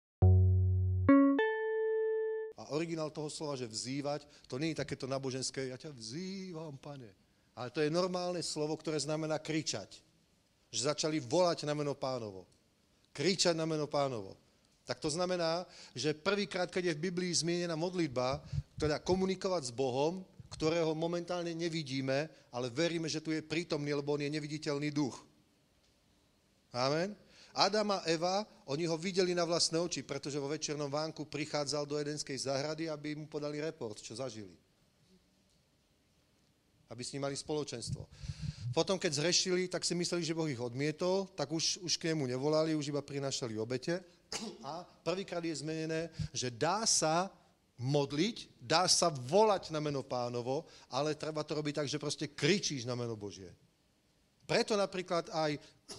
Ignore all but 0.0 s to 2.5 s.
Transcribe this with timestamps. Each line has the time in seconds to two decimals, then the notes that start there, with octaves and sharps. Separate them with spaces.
0.22 F#2
1.09 C#4
1.39 A4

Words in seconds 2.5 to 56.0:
A originál toho slova, že vzývať, to nie je takéto náboženské, ja ťa vzývam, pane. Ale to je normálne slovo, ktoré znamená kričať že začali volať na meno pánovo. Kričať na meno pánovo. Tak to znamená, že prvýkrát, keď je v Biblii zmienená modlitba, teda komunikovať s Bohom, ktorého momentálne nevidíme, ale veríme, že tu je prítomný, lebo on je neviditeľný duch. Amen. Adam a Eva, oni ho videli na vlastné oči, pretože vo večernom vánku prichádzal do Edenskej záhrady, aby mu podali report, čo zažili. Aby s ním mali spoločenstvo. Potom, keď zrešili, tak si mysleli, že Boh ich odmietol, tak už, už k nemu nevolali, už iba prinášali obete. A prvýkrát je zmenené, že dá sa modliť, dá sa volať na meno pánovo, ale treba to robiť tak, že proste kričíš na meno Božie. Preto napríklad aj